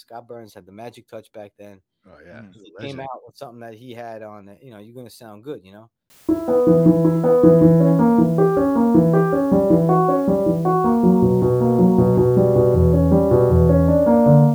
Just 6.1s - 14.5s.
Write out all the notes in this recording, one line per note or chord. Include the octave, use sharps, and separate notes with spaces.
E4
B3
E3
E3
E4
B3
E3
E3
C#4
A#3
E3
G4
C#4
A#3
E3
G4
C#4
G3
E3
F#4
C#4
G3
E3
F#4
A#3
F#3
B2
B2
A#3
F#3
B2
B2
G3
B2
E2
C#4
G3
B2
E2
C#4
D4
A#3
D3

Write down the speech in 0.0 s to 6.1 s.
Scott Burns had the magic touch back then. oh yeah, He came out with something that he had on that, you know, you're gonna sound good, you know.